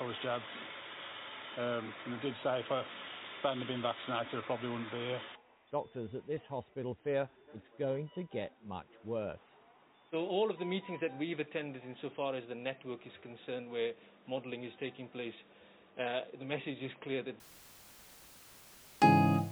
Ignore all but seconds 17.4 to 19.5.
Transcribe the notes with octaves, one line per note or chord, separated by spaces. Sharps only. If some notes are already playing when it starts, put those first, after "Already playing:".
G#2 C#3 E3 G#4